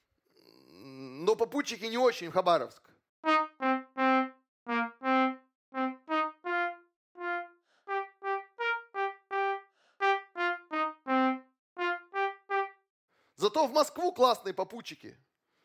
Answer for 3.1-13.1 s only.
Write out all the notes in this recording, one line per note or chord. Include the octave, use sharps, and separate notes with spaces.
D#4
C4
C4
A#3
C4
C4
D#4
F4
F4
G4
G4
A#4
G4
G4
G4
F4
D#4
C4
F4
G4
G4